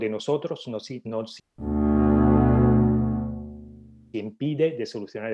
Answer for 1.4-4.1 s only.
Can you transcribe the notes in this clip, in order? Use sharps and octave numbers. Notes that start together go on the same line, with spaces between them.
D2 B2